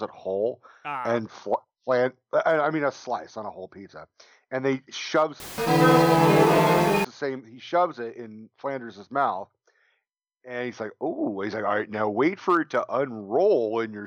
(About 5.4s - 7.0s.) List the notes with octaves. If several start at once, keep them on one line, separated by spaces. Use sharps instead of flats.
A3
D3 E3 A#3
B3
A3
A#3
D3 E3 A#3
G#3
G3
G#3
D#3 F3 A3
G#3
A3
G#3
G3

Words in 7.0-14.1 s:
the same. He shoves it in Flanders' mouth, and he's like, "Oh," he's like, "All right, now wait for it to unroll in your